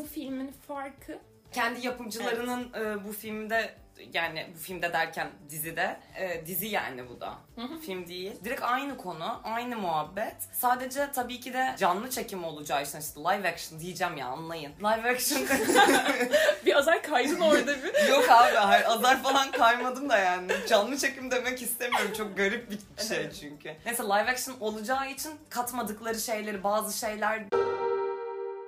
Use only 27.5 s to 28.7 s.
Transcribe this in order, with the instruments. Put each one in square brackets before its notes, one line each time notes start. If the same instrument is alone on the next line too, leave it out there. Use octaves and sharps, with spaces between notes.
[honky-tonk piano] G4 A#4 E6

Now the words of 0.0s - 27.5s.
filmin farkı kendi yapımcılarının e, bu filmde yani bu filmde derken dizide e, dizi yani bu da. Film değil. Direkt aynı konu, aynı muhabbet. Sadece tabii ki de canlı çekim olacağı için işte live action diyeceğim ya anlayın. Live action bir azar kaydın orada bir. yok abi hayır azar falan kaymadım da yani. Canlı çekim demek istemiyorum. Çok garip bir şey çünkü. Neyse live action olacağı için katmadıkları şeyleri bazı şeyler